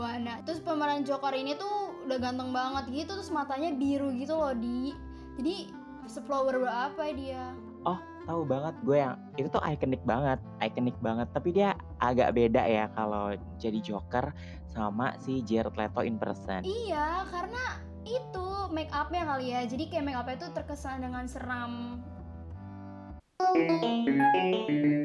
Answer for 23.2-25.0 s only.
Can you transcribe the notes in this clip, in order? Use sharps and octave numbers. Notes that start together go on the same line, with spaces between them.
F#4
E3
E4
A#3
C#3
G#5
F#3
A3
D3
D3